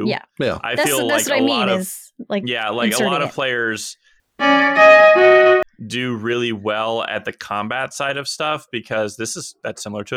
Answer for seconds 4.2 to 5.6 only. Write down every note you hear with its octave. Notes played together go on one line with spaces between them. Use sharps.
C#4 D5
D#5 G#5
F#4 D#5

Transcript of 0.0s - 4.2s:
Yeah. Yeah. I that's feel that's like what a I mean lot of is like yeah, like a lot of it. players